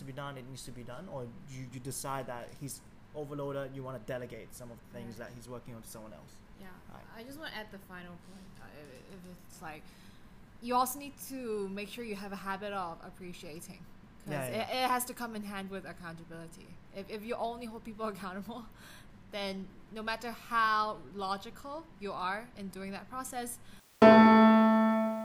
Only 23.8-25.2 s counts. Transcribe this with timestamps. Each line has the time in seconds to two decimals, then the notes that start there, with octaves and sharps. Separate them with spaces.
24.02 A3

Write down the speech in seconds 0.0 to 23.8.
to be done, it needs to be done, or you, you decide that he's overloaded. You want to delegate some of the things Right. that he's working on to someone else. Yeah, Right. I just want to add the final point. Uh, if if it's like, you also need to make sure you have a habit of appreciating. Because Yeah, it, it has to come in hand with accountability. If, if you only hold people accountable, then no matter how logical you are in doing that process,